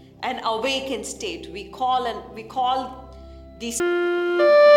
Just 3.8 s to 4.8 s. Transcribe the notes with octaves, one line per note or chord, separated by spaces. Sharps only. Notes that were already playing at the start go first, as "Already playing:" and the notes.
Already playing: F4
D5